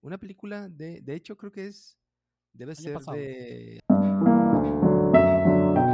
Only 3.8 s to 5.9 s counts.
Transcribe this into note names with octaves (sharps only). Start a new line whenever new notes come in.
G2
E3 A#3
D2
D3 F#3
F#2 E5
D3 F#3
B2 G5